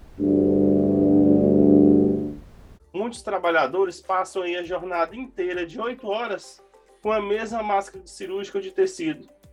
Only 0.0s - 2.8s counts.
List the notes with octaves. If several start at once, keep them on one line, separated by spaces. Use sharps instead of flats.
D2 G2